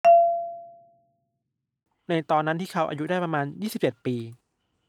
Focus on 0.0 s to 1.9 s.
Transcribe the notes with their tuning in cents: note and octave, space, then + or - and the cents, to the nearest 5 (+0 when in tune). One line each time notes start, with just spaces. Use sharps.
F5 -40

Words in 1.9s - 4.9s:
ในตอนนั้นที่เขาอายุได้ประมาณ 27 ปี